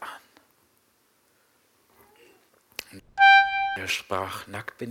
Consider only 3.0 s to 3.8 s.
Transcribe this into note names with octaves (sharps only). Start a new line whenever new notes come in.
G5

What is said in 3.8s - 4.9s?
er sprach, nackt bin